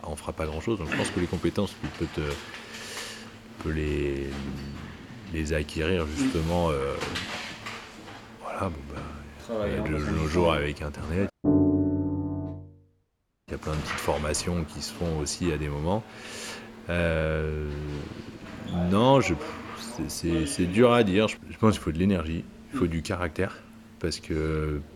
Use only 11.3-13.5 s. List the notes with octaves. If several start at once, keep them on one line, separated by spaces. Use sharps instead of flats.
G1 F#2 D3